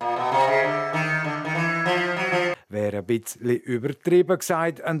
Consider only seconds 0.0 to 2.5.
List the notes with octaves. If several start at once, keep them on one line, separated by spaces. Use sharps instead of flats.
A#2
B2
C3
C#3
D3
D#3
D3
D#3
E3
F3
F#3
F3